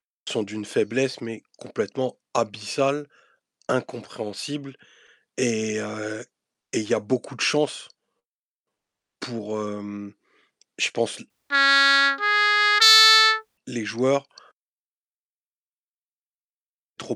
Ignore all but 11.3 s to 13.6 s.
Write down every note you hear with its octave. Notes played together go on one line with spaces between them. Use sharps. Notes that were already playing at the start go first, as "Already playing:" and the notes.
C#4
G#4
A4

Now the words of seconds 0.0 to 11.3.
sont d'une faiblesse, mais complètement abyssale, incompréhensible. Et il y a beaucoup de chance pour, je pense,